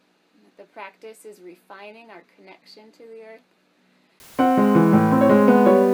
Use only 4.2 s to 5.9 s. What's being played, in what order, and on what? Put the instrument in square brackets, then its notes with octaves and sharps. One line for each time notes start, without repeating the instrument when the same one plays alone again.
[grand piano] C4 F#5
G#3
E3
A2
C4
C#5
G#3
B3
G3 C#5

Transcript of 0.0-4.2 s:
The practice is refining our connection to the earth